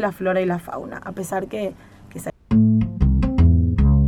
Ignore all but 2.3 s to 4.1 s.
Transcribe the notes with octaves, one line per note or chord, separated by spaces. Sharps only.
A2
F3
C2 D#3
C4
E2 G#2
C#2